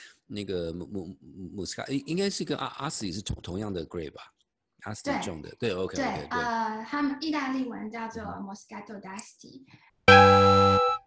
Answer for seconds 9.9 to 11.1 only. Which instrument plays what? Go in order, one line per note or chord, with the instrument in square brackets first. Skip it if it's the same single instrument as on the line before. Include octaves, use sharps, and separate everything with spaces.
[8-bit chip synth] G2 [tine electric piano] B4 [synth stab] G5 G#5 [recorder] E6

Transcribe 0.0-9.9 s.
那个姆姆姆姆斯卡，应应该是跟阿阿斯也是同同样的 grape 吧？阿斯里对种的，对，OK 对对，呃，他们意大利文叫做 Moscato d'Asti。